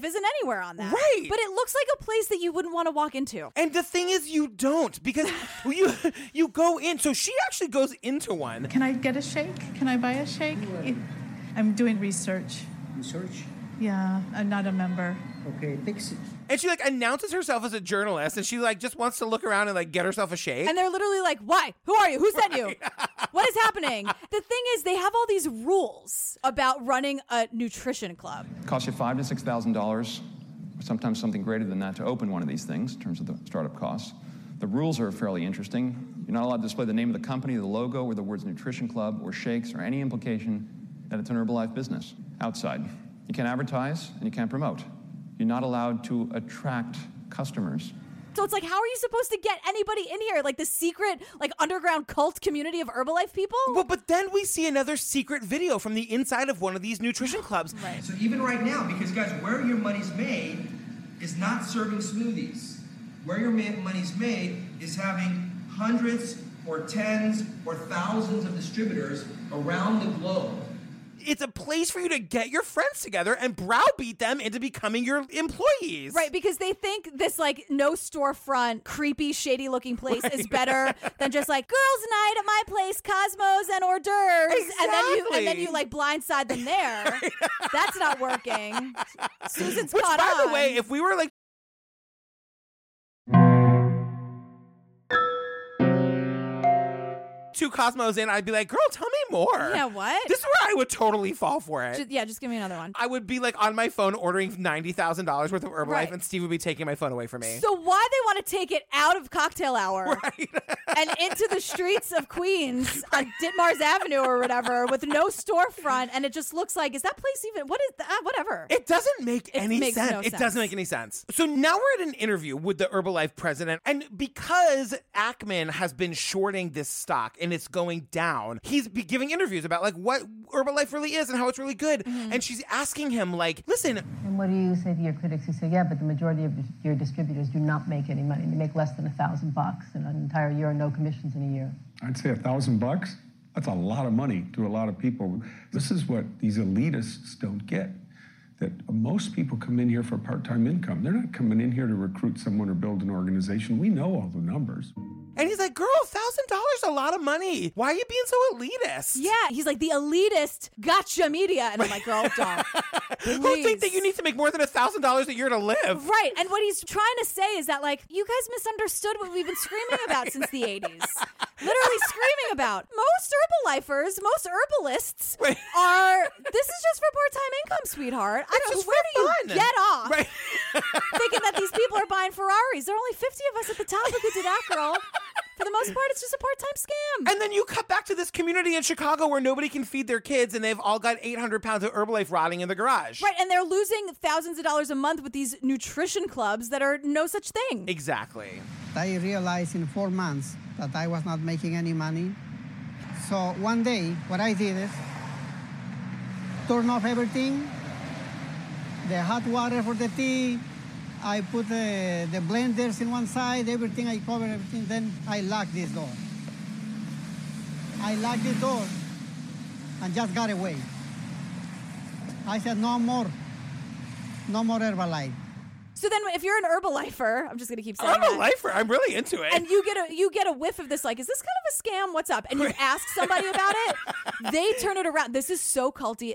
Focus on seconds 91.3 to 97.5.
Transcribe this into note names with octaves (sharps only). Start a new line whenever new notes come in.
B2 F3
B4 E6 G#6 A6
C3 F#3
F5